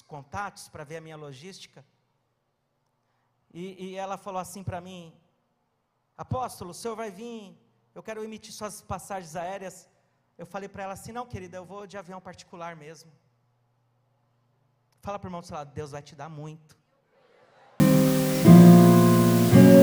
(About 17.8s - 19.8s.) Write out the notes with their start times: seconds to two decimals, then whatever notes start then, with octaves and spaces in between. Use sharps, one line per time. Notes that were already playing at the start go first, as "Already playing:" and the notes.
Already playing: D#3 G3 C4 D#4
18.45 A#2 F3 G#3 B3 E4
19.51 B2 F#3 A#3 C#4